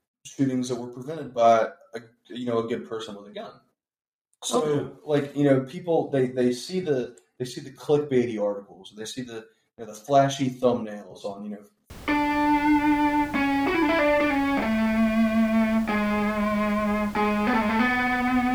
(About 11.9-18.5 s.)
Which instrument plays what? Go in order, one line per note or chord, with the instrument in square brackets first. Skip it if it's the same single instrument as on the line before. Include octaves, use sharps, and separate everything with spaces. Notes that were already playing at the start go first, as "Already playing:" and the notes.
[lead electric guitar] D4
C#4
F#4
E4
D4
E4
D4
D4
C#4
G#3
A3
G#3
G#3
B3
A3
G#3
A3
B3